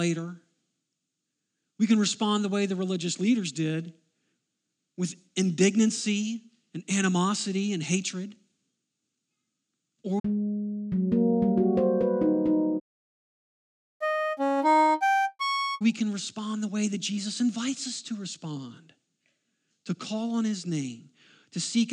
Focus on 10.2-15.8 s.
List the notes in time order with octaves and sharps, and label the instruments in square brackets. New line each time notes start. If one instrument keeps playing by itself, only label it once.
[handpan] G#3
F#3
A#3
G3
F#4
C5
B4
D#4
D#4
[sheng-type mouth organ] D#5
C#4
D#4
G5
C#6